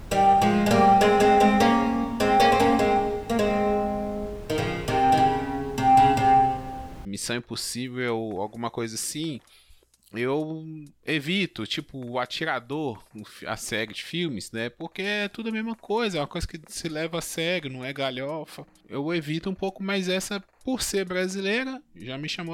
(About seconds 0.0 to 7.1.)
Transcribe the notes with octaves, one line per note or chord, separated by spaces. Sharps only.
D#3 G3
F3 G#3
G#3
G3 A#3
G#3 C4
G#3 C4
G#3 C4
A#3 C#4
G#3 C4
A#3 C#4
C4
A#3 C#4
G#3 C4
A#3
G#3 C4
D#3
C#3 F3
C3 D#3
D#3
C#3
C3
C#3
C3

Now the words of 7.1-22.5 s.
Missão Impossível, alguma coisa assim, eu evito, tipo, o Atirador, a série de filmes, né? Porque é tudo a mesma coisa, é uma coisa que se leva a sério, não é galhofa. Eu evito um pouco, mas essa, por ser brasileira, já me chamou